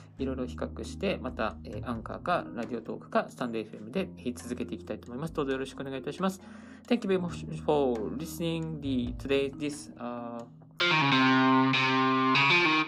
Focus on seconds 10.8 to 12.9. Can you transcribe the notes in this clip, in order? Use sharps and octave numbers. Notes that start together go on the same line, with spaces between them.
F3
D#3
C#3
C3
C3
C#3
F3
D#3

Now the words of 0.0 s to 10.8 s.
いろいろ比較して、また、えー、アンカーか、ラジオトークか、スタンド FM で続けていきたいと思います。どうぞよろしくお願いいたします。Thank you very much for listening the today this uh,